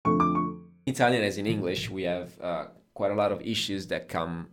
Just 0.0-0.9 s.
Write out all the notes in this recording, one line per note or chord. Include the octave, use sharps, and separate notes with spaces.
F2 D3 F3 A3 C#6
D6
C#6